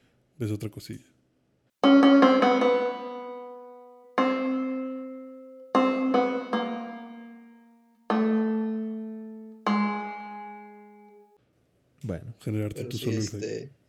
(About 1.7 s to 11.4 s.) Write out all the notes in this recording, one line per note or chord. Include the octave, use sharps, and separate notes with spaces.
C#4
C#4
C4
B3
B3
C4
C4
B3
A#3
A3
G#3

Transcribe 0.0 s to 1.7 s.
ves otra cosilla.